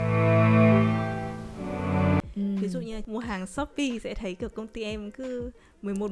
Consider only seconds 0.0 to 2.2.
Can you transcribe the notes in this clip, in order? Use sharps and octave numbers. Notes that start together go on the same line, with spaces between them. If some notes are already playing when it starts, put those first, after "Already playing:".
Already playing: A2 E3 A3
G4
F#2 D3 F#3 B3 D4